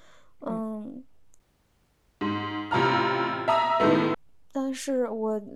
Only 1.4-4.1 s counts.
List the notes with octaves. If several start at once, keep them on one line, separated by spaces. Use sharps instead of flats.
G#2
A1 C3 F4 A#5 F6
E5 A#5 D#6 E6
A2 D#3 G#3 A3 B3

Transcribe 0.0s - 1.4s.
嗯。